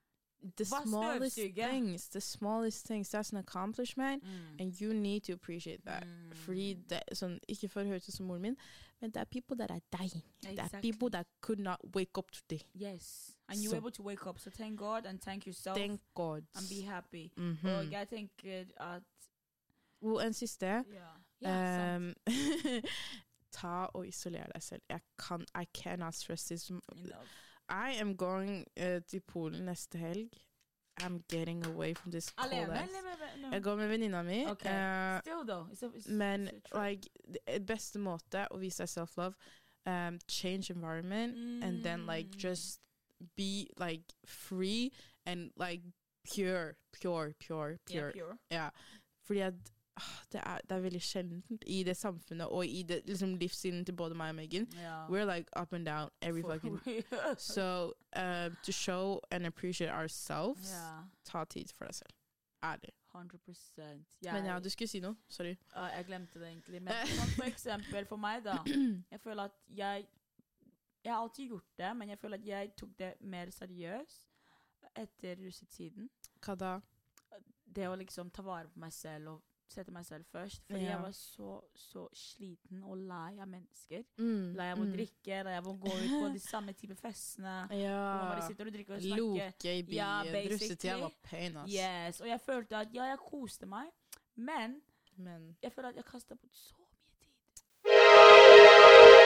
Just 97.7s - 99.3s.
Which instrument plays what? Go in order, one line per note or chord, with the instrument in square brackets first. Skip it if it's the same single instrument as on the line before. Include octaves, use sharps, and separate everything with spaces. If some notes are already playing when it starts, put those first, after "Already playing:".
[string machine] G#4 A#4 C5 D#5 E5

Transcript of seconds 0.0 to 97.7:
The smallest things, the smallest things, that's an accomplishment. And you need to appreciate that. Mm. Fordi det, sånn, Ikke for å høres ut som moren min, men det er people that are dying. Det er people that could not wake up today. Yes. And you Så- were able to wake up. So thank God and thank yourself Thank God. and be happy. Mhm. Og jeg tenker at Og en siste. Ja, ja sant. ehm, ta og isoler deg selv. Jeg kan I cannot stress this. Enough. I am going uh, til Polen neste helg. I'm getting away from this cold ass. no. Jeg går med venninna mi. Okay. Uh, Still. It's a, it's, men like, det beste måte å vise deg self-love um, Change environment and then like Mm. just be like free and like pure, pure, pure, pure. Yeah, pure. Yeah. fordi at det er, det er veldig sjeldent i det samfunnet og i det liksom, livsstilen til både meg og Megan. Yeah. We're like up and down every For fucking real. So uh, to show and appreciate ourselves, yeah. ta tid for deg selv. Ærlig. 100% Men ja, du skulle si noe. Sorry. Uh, jeg glemte det egentlig. Men sånn for eksempel for meg, da. Jeg føler at jeg Jeg har alltid gjort det, men jeg føler at jeg tok det mer seriøst etter russetiden. Hva da? Det å liksom ta vare på meg selv og sette meg selv først. Fordi Ja. jeg var så, så sliten og lei av mennesker. Mm, Lei av å mm. drikke, lei av å gå ut på de samme type festene. Hvor man bare Ja. sitter og drikker og snakker. Loke i Ja, byen. basically. Russetida var pain, ass. Yes, og jeg følte at ja, jeg koste meg, men Men jeg føler at jeg kasta bort så mye tid.